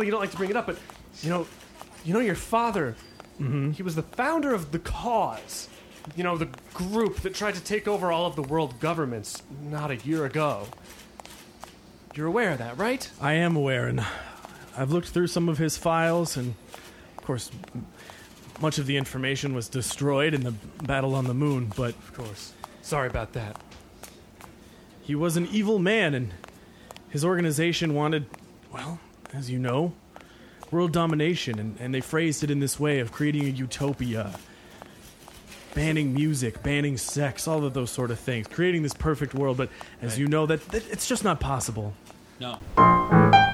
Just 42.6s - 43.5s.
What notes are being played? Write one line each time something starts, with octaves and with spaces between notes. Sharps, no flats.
A#1 C6
A2 E3 G#3
G5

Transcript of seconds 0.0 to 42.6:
You don't like to bring it up, but you know, you know your father. Mm-hmm. He was the founder of the Cause. You know, the group that tried to take over all of the world governments not a year ago. You're aware of that, right? I am aware, and I've looked through some of his files, and of course, m- much of the information was destroyed in the battle on the moon, but Of course. Sorry about that. He was an evil man, and his organization wanted, well, as you know, world domination, and, and they phrased it in this way of creating a utopia. Banning music, banning sex, all of those sort of things, creating this perfect world. But as you know, that, that it's just not possible. No.